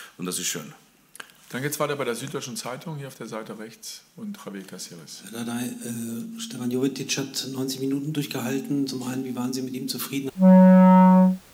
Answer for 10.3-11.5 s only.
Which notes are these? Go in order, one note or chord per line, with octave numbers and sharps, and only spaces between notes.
F#3